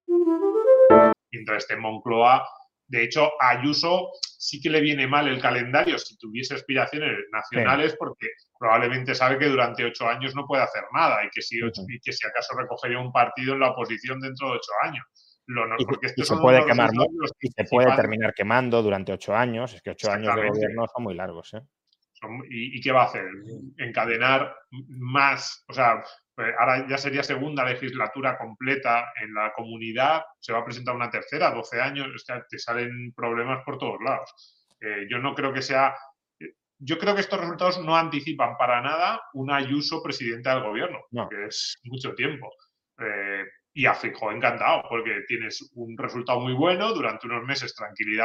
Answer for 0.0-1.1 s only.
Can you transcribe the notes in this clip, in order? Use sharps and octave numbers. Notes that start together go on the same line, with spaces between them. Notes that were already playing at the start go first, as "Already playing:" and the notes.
F4
F4
E4
G4
A4
C5
C5
A3 E4 A4 D5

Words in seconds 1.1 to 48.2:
mientras esté en Moncloa. De hecho, a Ayuso sí que le viene mal el calendario si tuviese aspiraciones nacionales, porque probablemente sabe que durante ocho años no puede hacer nada y que si, y que si acaso recogería un partido en la oposición dentro de ocho años y, se puede quemar y se puede terminar quemando durante ocho años. Es que ocho años de gobierno son muy largos. ¿eh? ¿Y, qué va a hacer? Encadenar más, o sea, ahora ya sería segunda legislatura completa en la comunidad, se va a presentar una tercera, 12 años, o sea, te salen problemas por todos lados. Eh, yo no creo que sea yo creo que estos resultados no anticipan para nada un Ayuso presidente del gobierno, que es mucho tiempo. Eh, y a Fijo encantado, porque tienes un resultado muy bueno, durante unos meses tranquilidad